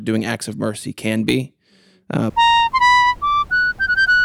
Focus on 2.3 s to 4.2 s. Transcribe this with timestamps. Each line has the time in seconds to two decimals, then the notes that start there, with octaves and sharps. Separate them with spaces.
2.37 A#5
2.73 C6
2.80 B5
3.22 D6
3.51 F#6
3.80 G6
3.88 F#6
3.96 G6
4.08 F#6